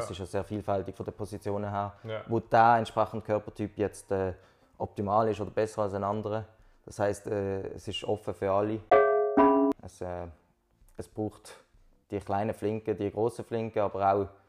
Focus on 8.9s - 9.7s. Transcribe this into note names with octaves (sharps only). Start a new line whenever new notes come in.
G#4 C#5 E5 F5
C#4 D4 G#4 E5 B5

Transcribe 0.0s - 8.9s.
es ist ja sehr vielfältig von den Positionen her, Ja. wo der entsprechende Körpertyp jetzt äh, optimal ist oder besser als ein anderer. Das heißt, äh, es ist offen für alle.